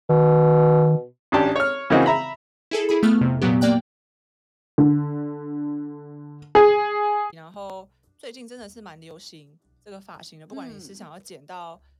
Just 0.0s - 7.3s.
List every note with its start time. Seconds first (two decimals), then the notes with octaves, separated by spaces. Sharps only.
0.09 B2 D#3
1.32 G#1 C#4 D4 G4 A5
1.56 C#5 F6
1.90 C#3 E3 A#3 C4 D#4 F#4
2.06 E5 A#5 B5
2.71 E4 G#4 A4
2.89 E4 G#4 B5
3.03 A3 B3 F6
3.21 F2 C3
3.42 A#2 F#3 B3 G4
3.61 A#3 D5 G5 F#6
4.78 D3
6.55 G#4